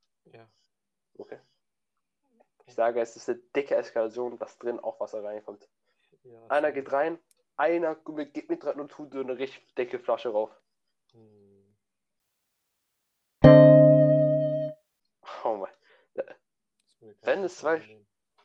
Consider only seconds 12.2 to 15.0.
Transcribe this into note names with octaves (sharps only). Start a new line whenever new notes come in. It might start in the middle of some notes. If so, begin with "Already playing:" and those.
D3 C4 D#5